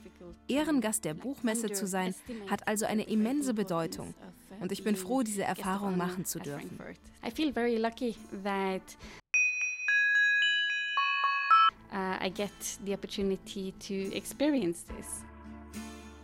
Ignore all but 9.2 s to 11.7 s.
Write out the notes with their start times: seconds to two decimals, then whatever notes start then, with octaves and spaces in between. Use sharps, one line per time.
9.34 D#7
9.61 D#7
9.88 G#6
10.15 G#6
10.42 F#7
10.70 D#7
10.97 C#6
11.24 C#6
11.51 E6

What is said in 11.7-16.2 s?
uh, I get the opportunity to experience this.